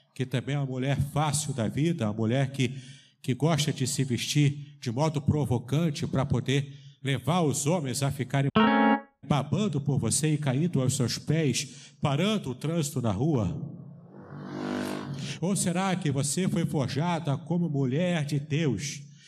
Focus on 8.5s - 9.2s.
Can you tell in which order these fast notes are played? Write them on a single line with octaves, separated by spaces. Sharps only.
A3 A#4 C4 C#4